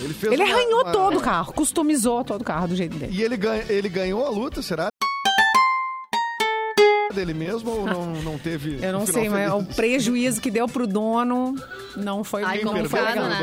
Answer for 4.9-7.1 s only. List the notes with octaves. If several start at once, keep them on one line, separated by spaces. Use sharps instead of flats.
C#6
G5
A5
C6
A#5
A4
G#4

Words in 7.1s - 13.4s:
Dele mesmo ou não, não teve. Eu não um sei, mas o prejuízo que deu pro dono não foi Ai, complicado, né?